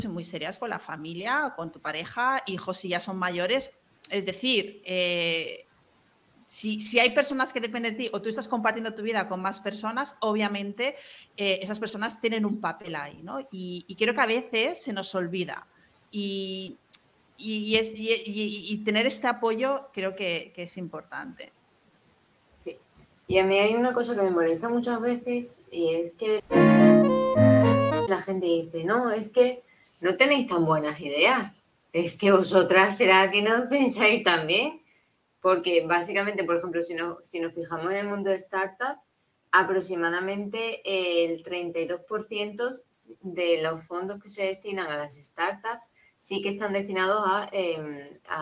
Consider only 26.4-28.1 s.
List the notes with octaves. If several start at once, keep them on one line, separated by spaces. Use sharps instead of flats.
D#3 A3 C#4 F4 A#4 C#5
D#5
C#5
C5
A2 A3 C4 D#5
A#4 C#5
D#4 A#4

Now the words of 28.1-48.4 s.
la gente dice, no, es que no tenéis tan buenas ideas. Es que vosotras será que no pensáis tan bien. Porque básicamente, por ejemplo, si, no, si nos fijamos en el mundo de startup, aproximadamente el 32% de los fondos que se destinan a las startups sí que están destinados a, em,